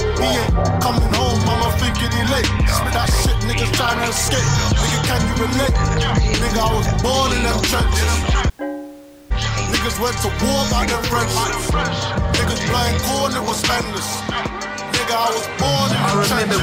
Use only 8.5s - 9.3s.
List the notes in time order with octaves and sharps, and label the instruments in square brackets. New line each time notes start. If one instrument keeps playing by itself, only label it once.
[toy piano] D4 F#4 C#5 F5 G#5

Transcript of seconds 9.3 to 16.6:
Niggas went to war about them friendships. Niggas blind corn, it was endless. Nigga, I was born in I remember trenches.